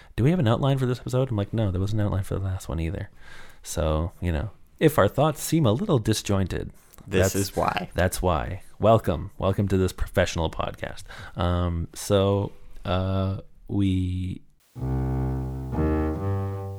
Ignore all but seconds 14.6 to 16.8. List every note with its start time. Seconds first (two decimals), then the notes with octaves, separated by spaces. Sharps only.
14.78 C2
15.73 D#2
16.20 G2